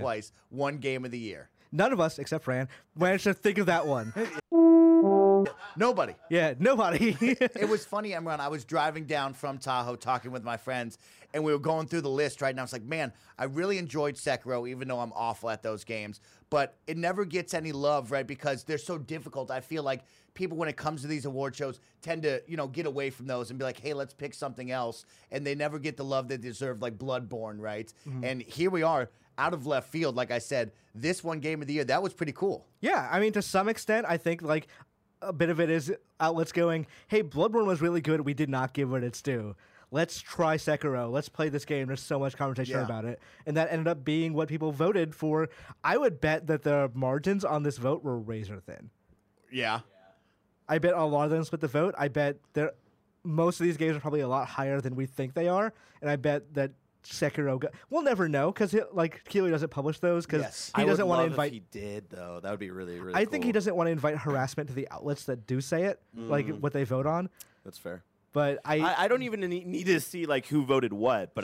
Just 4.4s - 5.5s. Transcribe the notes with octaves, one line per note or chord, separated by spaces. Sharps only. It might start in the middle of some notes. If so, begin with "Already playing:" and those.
E4
G3